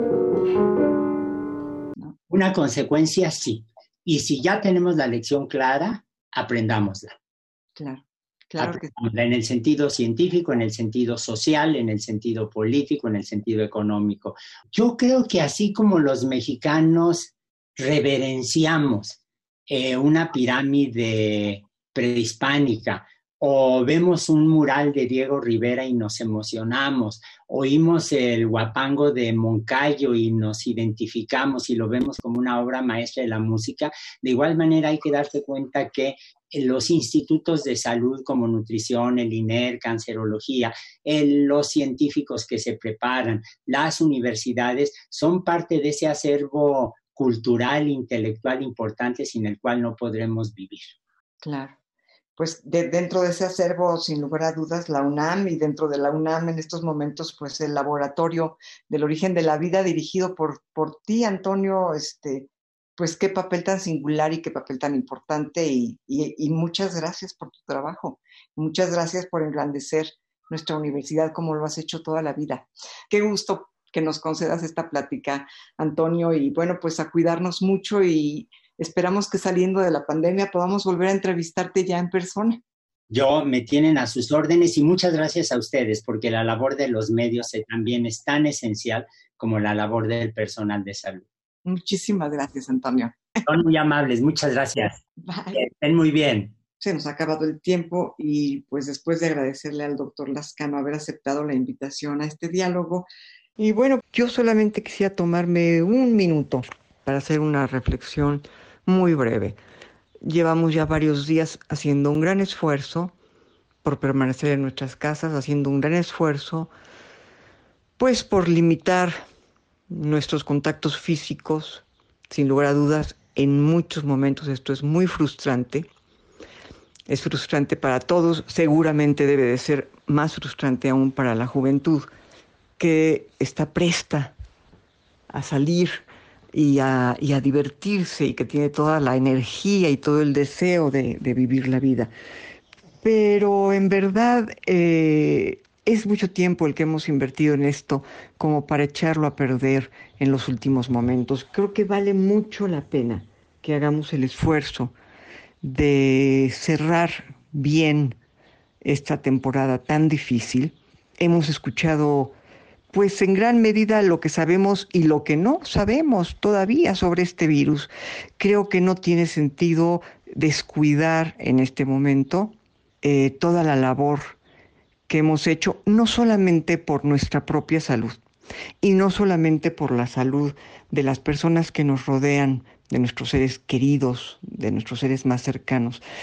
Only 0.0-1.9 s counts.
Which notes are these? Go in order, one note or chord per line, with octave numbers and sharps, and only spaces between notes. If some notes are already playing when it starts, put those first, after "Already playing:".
Already playing: A#3 B3 D4
F#3
F#3
G#3
D4